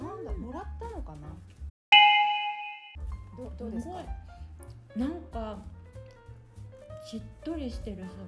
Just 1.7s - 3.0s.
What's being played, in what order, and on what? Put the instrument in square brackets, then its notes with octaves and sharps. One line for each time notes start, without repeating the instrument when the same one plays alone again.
[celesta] G#5 C7 D#7 E7 F#7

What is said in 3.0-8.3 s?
どどうですか？なんかしっとりしてるすっ